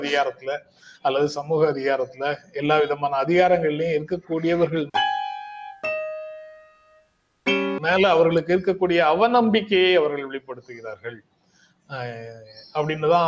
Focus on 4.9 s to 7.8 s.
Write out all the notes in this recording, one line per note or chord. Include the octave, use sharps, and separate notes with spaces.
G5 G#5 G#6 F#7
D#5 E7
G3 C#4 C#7 D7 E7 G7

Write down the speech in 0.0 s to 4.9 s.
அதிகாரத்துல அல்லது சமூக அதிகாரத்துல எல்லா விதமான அதிகாரங்கள்லயும் இருக்கக்கூடியவர்கள்